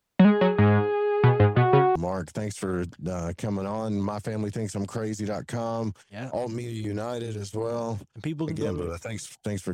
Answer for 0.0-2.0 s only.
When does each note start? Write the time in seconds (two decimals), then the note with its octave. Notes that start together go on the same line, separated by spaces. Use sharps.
0.19 F#3
0.25 G#3 G#4
0.41 F#3
0.58 G#2 G#4
1.23 B2
1.40 G#2
1.56 B2 F#4
1.73 C#3